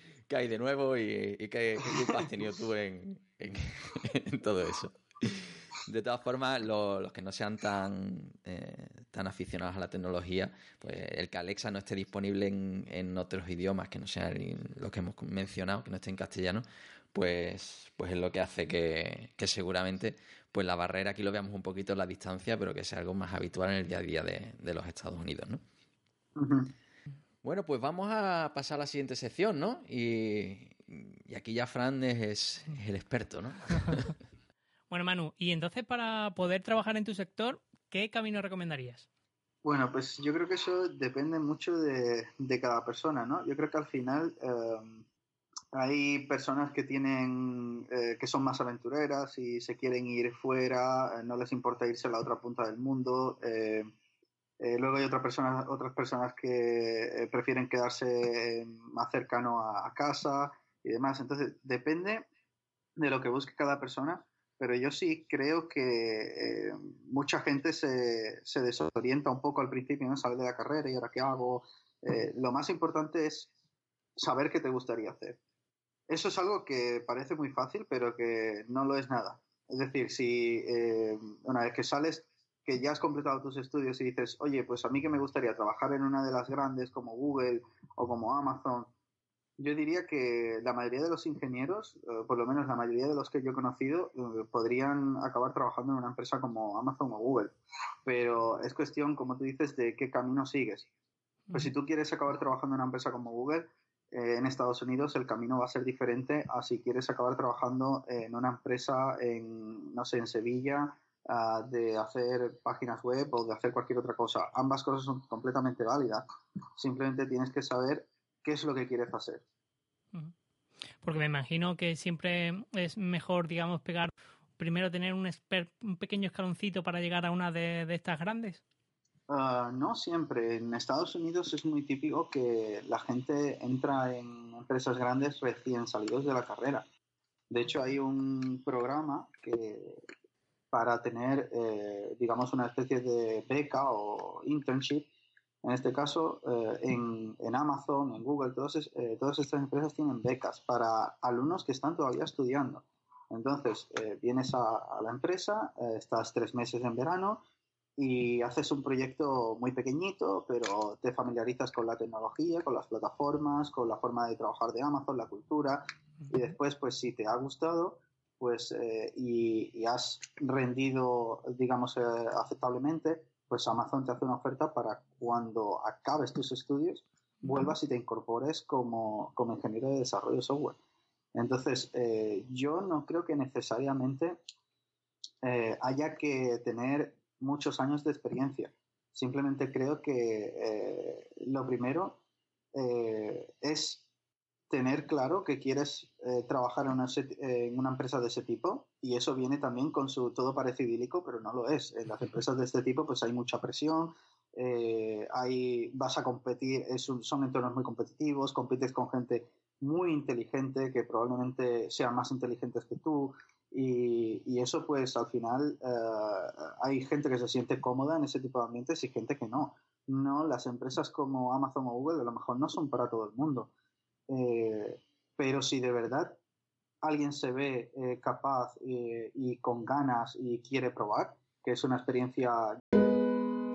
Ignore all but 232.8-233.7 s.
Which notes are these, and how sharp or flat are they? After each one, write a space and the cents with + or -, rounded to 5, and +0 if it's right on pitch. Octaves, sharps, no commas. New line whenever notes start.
G#3 +0 B3 +0 B4 +0